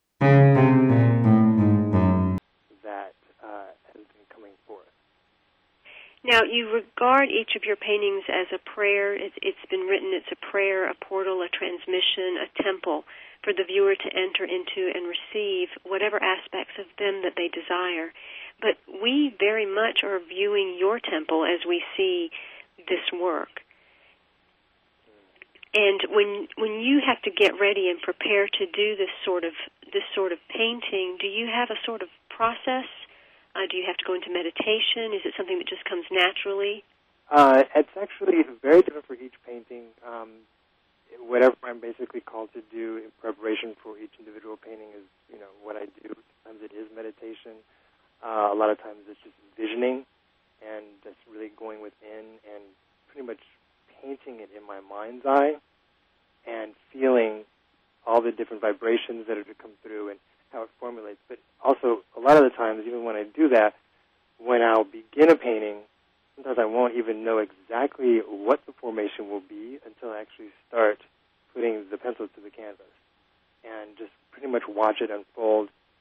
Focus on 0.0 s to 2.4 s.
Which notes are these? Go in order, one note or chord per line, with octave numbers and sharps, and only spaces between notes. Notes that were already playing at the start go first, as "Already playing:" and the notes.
C#3
C3
A#2
A2
G#2
F#2